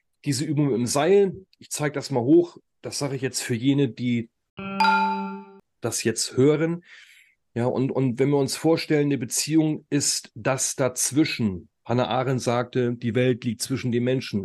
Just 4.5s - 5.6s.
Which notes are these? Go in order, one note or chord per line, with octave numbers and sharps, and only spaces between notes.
G3
A5 F6